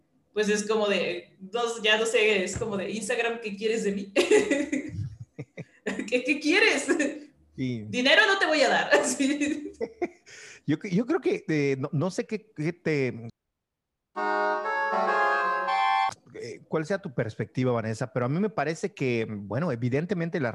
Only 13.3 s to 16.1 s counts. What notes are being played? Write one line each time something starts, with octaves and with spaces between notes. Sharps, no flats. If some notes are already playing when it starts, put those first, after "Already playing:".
G#3 D#4 F#4
A4 C#5
G3 A3 F#4
F4 G#4 C5 C#5
F#3 C#5
G5 A5 C6 C#6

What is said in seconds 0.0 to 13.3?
pues es como de, ya no sé, es como de Instagram, ¿qué quieres de mí? ¿Qué, quieres? Dinero no te voy a dar. Yo, yo, creo que eh, no, sé qué, te,